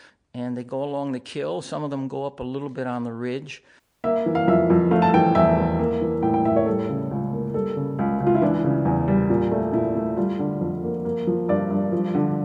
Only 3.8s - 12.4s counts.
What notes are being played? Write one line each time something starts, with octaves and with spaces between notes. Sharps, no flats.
A#3 E5
E3
F5
F2 E5
F2
A3 F5
A5
E3 G5
E2 E5
E2
A#3
E3
A2 G5
G5
A2 E5
C#5
G3 A4
C#3
C#2
A#3
G3 A4
C#3
C#2
C#2
F4
E4
E3 D4
C#3
E2
G3
A#2
A3
A#2 E4
A3
G3 F4
D3
F2
A#3
A#3
F3
G2 D5
G2
F3
D3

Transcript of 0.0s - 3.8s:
And they go along the kill. Some of them go up a little bit on the ridge,